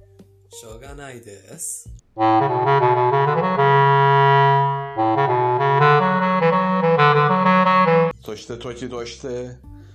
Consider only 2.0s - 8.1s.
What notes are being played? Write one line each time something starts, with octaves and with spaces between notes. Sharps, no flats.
A2
C#3
B2
C#3
B2
B2
C#3
D3
E3
F#3
C#3
A2
C#3
B2
C#3
D3
F#3
F#3
E3
F#3
E3
D3
D3
F#3
F#3
F#3
E3